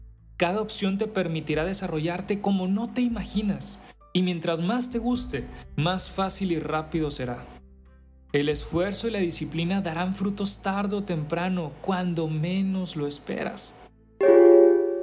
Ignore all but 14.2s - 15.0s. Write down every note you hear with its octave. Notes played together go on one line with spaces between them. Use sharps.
F4 G4 G#4 C#5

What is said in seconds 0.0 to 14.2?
Cada opción te permitirá desarrollarte como no te imaginas y mientras más te guste, más fácil y rápido será. El esfuerzo y la disciplina darán frutos tarde o temprano, cuando menos lo esperas.